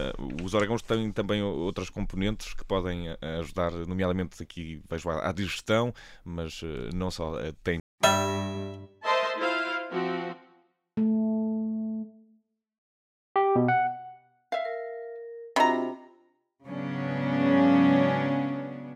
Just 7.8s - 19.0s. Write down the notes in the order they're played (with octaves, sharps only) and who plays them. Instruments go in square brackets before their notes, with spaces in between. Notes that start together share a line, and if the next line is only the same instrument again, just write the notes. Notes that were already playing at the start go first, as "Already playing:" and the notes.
[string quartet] G2 [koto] G3 [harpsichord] E5
[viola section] A#4 C5 D#5 E5 A5 C6
E4 F4 C5 F5
F3 C4 F#4
[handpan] A3
[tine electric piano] G4
B2
F#5
[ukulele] E5 F5
[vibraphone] A#4
[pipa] C3 A#5 [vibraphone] C4 F4 F#4 [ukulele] D4 D#5 B5
[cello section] G#2 C#3 F#3 B3 C#4 D4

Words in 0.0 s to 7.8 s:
uh, os orégãos têm também outras componentes que podem eh, ajudar, nomeadamente aqui vejo à, digestão, mas uh, não só, uh, têm